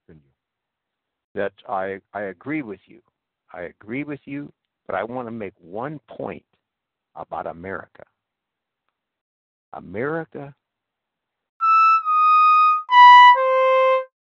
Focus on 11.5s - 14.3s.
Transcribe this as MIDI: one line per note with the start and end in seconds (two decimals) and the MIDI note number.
11.62 11.96 88
12.03 12.78 87
12.91 13.30 83
13.37 14.00 72